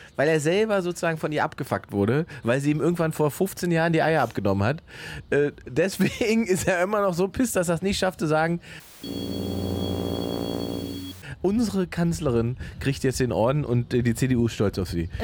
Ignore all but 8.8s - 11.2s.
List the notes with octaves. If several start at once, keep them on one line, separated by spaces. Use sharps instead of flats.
A#1 F#2 G3 C#4